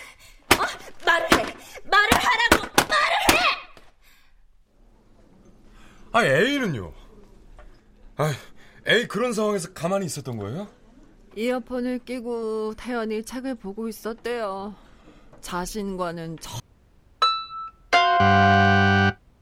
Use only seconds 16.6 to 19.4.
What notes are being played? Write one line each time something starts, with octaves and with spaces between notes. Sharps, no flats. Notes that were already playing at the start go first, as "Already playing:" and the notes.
E6
F#4 C5 F5
G2 G4 F#5